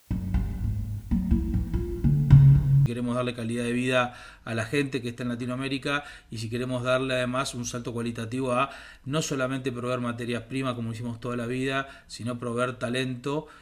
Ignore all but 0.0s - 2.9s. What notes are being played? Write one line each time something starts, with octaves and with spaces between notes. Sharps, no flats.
F#2
G1
G#2
F#3
E4
E3
F4
D3
C#3
E3